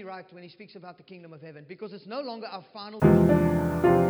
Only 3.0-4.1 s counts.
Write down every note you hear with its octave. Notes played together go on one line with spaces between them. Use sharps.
E2 C3 F3 G#3
D4
C3 F3 F4